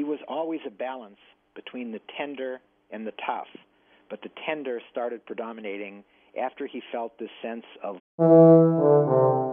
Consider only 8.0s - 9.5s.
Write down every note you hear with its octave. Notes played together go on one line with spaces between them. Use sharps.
E3
D3
C3